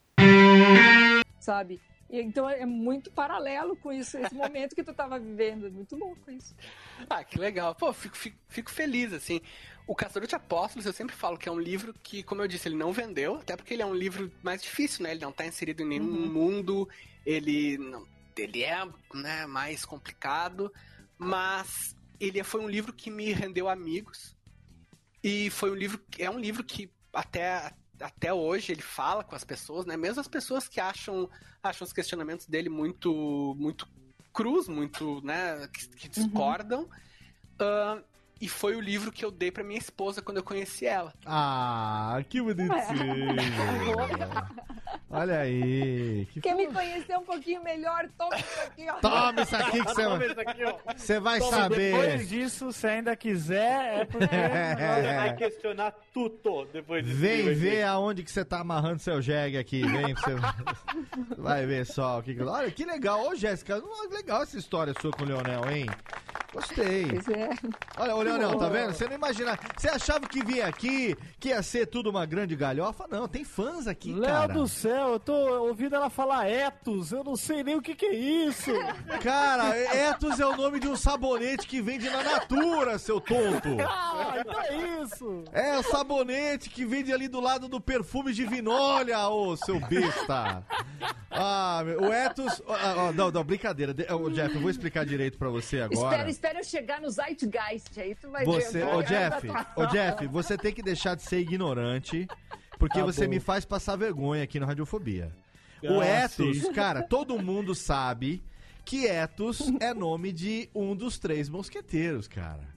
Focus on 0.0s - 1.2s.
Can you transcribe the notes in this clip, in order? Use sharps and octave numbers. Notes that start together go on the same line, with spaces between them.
G3
A#3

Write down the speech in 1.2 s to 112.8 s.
sabe? Então é muito paralelo com isso, esse momento que tu tava vivendo. É muito louco isso. Ah, que legal. Pô, fico, fico, fico feliz, assim. O Caçador de Apóstolos, eu sempre falo que é um livro que, como eu disse, ele não vendeu, até porque ele é um livro mais difícil, né? Ele não tá inserido em nenhum mundo, ele não, ele é né, mais complicado, mas ele foi um livro que me rendeu amigos. E foi um livro é um livro que até até hoje ele fala com as pessoas, né? Mesmo as pessoas que acham acham os questionamentos dele muito muito cruz, muito, né, que, que discordam. Ah, e foi o livro que eu dei pra minha esposa quando eu conheci ela. Ah, que bonitinho. Olha aí. Que Quer me conhecer um pouquinho melhor? Toma isso aqui, ó. Toma isso aqui que você Você vai saber. Depois disso, se ainda quiser, é porque. Você vai questionar tudo depois disso. Vem ver aonde que você tá amarrando seu jegue aqui. Vem pra você. Vai ver só o que. que- Olha que legal. Ô, Jéssica, legal essa história sua com o Leonel, hein? Gostei. Pois é. Olha, ô Leonel, tá vendo? Você não imagina. Você achava que vinha aqui, que ia ser tudo uma grande galhofa? Não, tem fãs aqui, Léo cara. do céu, eu tô ouvindo ela falar etos, eu não sei nem o que que é isso. Cara, Etos é o nome de um sabonete que vende na Natura, seu tonto. ah, então é isso. É o sabonete que vende ali do lado do perfume de vinolha, ô seu besta. Ah, meu, o Etos. ah, ah, não, não, brincadeira. Jeff, eu vou explicar direito pra você agora. Espera, espera eu chegar no Zeitgeist, aí tu vai Você, ver. ô Jeff, ô Jeff, você tem que deixar de ser ignorante, porque Tá você bom. me faz passar vergonha aqui no Radiofobia. O Ah, Etos, sim. cara, todo mundo sabe que Etos é nome de um dos três mosqueteiros, cara.